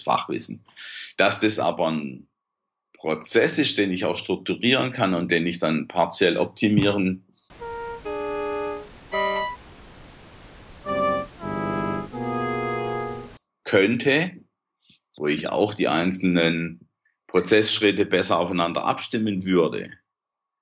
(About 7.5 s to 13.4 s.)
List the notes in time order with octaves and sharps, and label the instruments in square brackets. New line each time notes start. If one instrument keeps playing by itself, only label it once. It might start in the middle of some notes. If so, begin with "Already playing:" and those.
[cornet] A#4
[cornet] D4 [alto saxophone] G#4
[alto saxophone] G3 [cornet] D#5 [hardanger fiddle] B5
[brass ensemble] F#1 F#2 G3 C4 D5
G1 G#2 E3 G3 E4 G#4
B2 A#3 B3 F4 G#4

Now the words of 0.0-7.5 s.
Fachwissen. Dass das aber ein Prozess ist, den ich auch strukturieren kann und den ich dann partiell optimieren